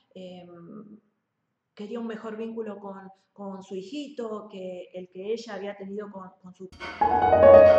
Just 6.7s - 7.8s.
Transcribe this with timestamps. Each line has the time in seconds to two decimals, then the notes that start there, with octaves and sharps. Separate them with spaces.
7.01 G#5
7.11 F#5
7.22 F#5
7.32 D#5
7.43 C#5
7.54 D#5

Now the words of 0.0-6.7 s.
Em, quería un mejor vínculo con, su hijito que el que ella había tenido con, su